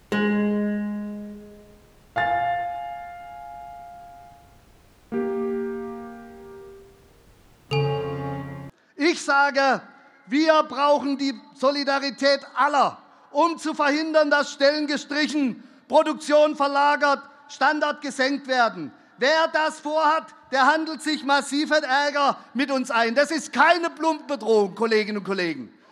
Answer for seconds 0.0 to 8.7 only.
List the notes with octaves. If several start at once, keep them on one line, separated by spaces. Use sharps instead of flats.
G#3
F5 G#5 A6
A#3 G4
F2 C#3 C#4 A4 G#5